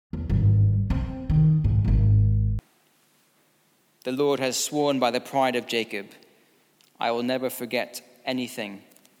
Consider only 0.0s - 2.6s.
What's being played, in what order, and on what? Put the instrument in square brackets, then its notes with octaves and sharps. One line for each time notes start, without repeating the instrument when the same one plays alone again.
[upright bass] E2
G#1 G2
C4
D#3
G#2
D#1 G#1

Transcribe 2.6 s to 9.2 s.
The Lord has sworn by the pride of Jacob, I will never forget anything